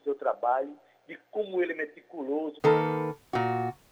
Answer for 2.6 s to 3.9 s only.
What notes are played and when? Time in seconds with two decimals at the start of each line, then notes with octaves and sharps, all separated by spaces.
2.64 D#3 A#3 A4 B4
3.33 A#2 F#4